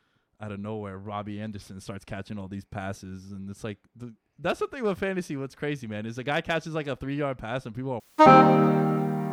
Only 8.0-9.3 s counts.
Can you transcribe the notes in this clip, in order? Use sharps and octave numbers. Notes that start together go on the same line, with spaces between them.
D#4
D#3 G3 A#3 C4